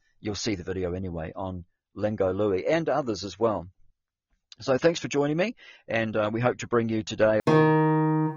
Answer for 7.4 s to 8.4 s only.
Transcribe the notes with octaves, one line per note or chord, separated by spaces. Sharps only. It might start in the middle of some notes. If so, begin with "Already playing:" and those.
D#3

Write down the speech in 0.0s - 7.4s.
you'll see the video anyway on Lingo Louis and others as well. So thanks for joining me, and uh, we hope to bring you today